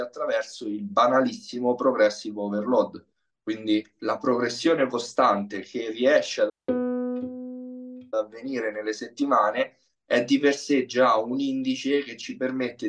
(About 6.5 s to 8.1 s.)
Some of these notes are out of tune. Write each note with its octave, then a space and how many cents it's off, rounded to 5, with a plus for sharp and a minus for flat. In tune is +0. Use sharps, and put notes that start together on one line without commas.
B3 +10
B3 +35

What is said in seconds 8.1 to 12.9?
avvenire nelle settimane è di per sé già un indice che ci permette